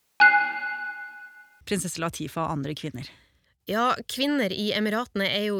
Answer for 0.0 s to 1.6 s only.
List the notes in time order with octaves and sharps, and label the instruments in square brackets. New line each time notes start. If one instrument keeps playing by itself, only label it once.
[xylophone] G#5 F#6 C7